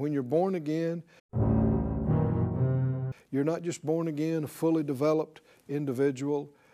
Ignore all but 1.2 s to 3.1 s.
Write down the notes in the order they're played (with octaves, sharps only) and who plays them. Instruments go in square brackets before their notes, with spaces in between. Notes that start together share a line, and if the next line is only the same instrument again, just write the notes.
[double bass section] A1 D2 G3
F#2 A#2 D#3 E3
C3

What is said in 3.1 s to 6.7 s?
you're not just born again a fully developed individual.